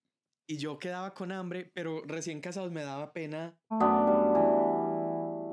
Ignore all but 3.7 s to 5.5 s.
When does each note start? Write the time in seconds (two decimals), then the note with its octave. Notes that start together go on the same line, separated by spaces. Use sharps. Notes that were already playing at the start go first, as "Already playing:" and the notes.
Already playing: A3
3.80 F#2 B3 D4
4.07 G3
4.35 E3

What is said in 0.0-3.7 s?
y yo quedaba con hambre, pero recién casados me daba pena